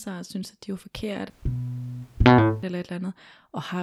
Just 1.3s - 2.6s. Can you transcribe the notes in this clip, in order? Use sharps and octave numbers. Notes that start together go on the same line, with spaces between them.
B2
A2
B2
A2